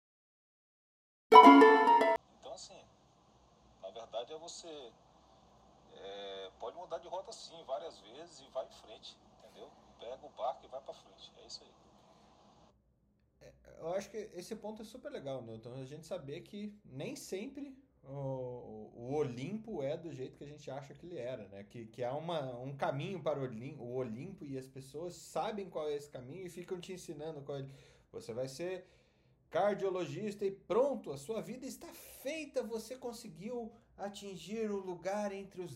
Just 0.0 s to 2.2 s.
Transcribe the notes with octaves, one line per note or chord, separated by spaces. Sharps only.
A4 F#5 B5
C#4 F4 F5 B5
A4
A#5
E5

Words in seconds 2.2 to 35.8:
Então assim, na verdade é você é, pode mudar de rota sim, várias vezes e vai em frente, entendeu? Pega o barco e vai para frente, é isso aí. É, eu acho que esse ponto é super legal, Newton. A gente saber que nem sempre o, o Olimpo é do jeito que a gente acha que ele era, né? Que, que há uma, um caminho para o Olimpo, o Olimpo e as pessoas sabem qual é esse caminho e ficam te ensinando qual é. Você vai ser cardiologista e pronto, a sua vida está feita, você conseguiu atingir o lugar entre os